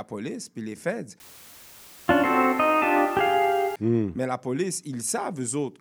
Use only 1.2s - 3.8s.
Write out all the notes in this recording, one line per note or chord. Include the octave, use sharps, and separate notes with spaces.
C#4 D4 F4
C4 F#4 A4 C5
D#4 D#5
D4 F4 G4 A5
G4 G#4 F5